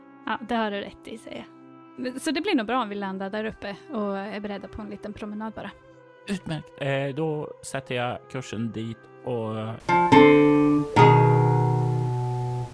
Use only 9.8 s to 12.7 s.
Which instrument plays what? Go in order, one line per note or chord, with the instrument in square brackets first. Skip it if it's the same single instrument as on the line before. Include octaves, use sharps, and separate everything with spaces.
[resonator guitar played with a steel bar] F3
[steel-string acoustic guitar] D3 [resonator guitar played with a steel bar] C4 A4
[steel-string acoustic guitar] B2 [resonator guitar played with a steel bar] D#3 G#4